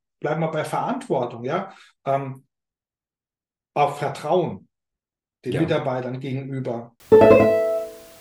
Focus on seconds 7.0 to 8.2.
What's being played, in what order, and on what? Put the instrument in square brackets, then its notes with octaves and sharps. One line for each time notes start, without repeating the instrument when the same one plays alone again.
[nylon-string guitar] A4
E5
C5
E5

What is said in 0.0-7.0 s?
bleiben wir bei Verantwortung, ja. Ähm, auch Vertrauen den ja. Mitarbeitern gegenüber.